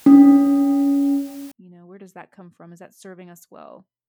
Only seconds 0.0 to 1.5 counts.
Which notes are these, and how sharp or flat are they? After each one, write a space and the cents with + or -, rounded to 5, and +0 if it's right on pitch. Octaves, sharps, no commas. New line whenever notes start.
C#4 +20